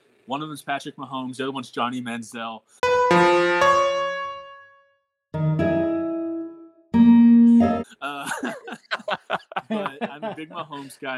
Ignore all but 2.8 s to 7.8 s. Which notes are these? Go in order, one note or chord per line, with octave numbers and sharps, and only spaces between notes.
B4
F3
C#5
D#3
E4 G#4 D#5
A#3
A4 C#5 D#5 F5